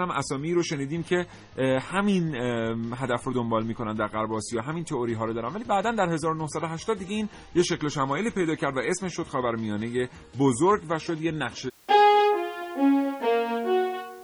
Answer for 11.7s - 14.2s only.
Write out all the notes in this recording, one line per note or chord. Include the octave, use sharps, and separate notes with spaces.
G#4
F4
C#4
A#3
F#4